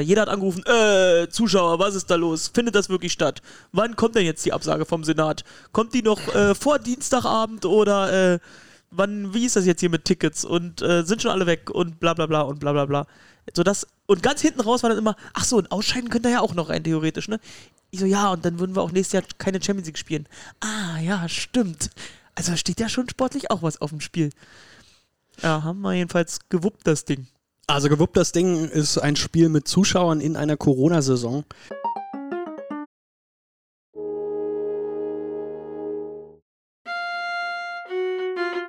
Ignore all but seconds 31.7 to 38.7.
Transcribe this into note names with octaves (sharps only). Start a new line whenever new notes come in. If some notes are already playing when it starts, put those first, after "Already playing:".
C#5
A#5
G5
C#4
F4
D#4
C#5
D4
D#2 D#4 G#4
F5
F#4
F4